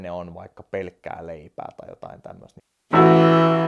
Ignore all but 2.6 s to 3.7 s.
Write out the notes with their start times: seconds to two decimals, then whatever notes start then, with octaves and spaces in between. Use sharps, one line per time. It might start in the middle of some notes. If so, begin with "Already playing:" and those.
2.93 A1 E3 F#4